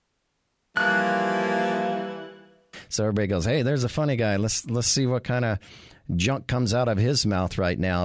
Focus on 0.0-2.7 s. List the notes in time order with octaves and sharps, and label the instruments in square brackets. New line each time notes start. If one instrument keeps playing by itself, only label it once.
[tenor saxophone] E3 [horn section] F3 A#3 [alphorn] G3 [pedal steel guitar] F#6